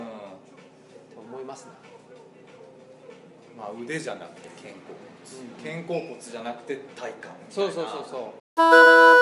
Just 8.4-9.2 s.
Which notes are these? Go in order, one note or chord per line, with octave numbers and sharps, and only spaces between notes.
E4
B4
E4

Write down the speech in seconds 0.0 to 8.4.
ん。と思いますね。まあ腕じゃなくて肩甲骨、肩甲骨じゃなくて体幹そうそうそうそう。